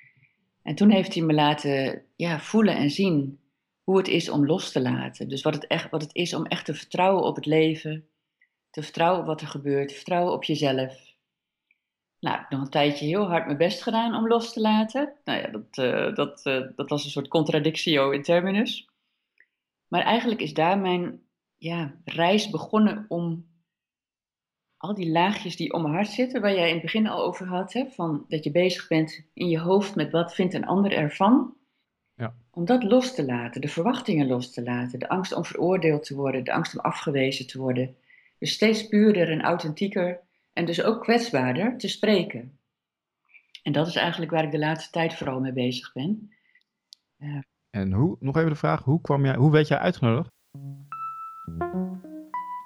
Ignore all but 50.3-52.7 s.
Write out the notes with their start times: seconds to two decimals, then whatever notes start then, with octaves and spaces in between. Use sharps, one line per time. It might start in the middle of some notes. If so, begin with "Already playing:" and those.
50.55 C#3
50.92 E6
51.48 E2
51.61 F4
51.73 F#3
52.04 D#4
52.34 B5